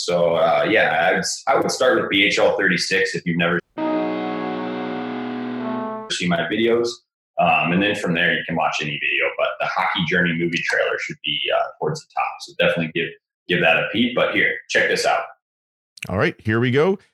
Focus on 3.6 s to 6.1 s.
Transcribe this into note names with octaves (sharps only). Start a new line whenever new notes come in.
B2 F#3 D#4 G#4
A3